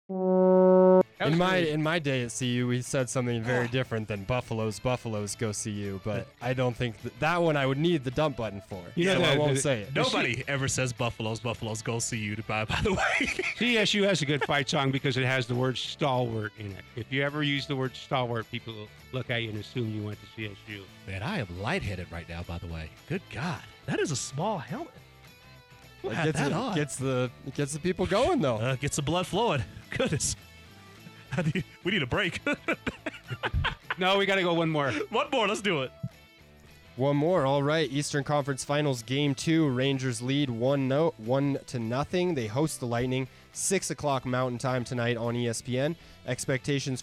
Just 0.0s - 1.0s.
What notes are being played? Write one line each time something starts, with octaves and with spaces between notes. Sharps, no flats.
F#3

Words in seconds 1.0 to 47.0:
That In my great. in my day at CU, we said something very different than Buffaloes. Buffaloes go CU, but I don't think that, that one I would need the dump button for. You know so I won't the- say it. Nobody ever says Buffaloes, Buffaloes, go see you. By, by the way. CSU has a good fight song because it has the word stalwart in it. If you ever use the word stalwart, people will look at you and assume you went to CSU. Man, I am lightheaded right now, by the way. Good God. That is a small helmet. Who It had gets, that it on? gets the it gets the people going though. Uh, gets the blood flowing. Goodness. I we need a break. No, we got to go one more. One more. Let's do it. One more. All right. Eastern Conference Finals Game Two. Rangers lead one no one to nothing. They host the Lightning. Six o'clock Mountain Time tonight on ESPN. Expectations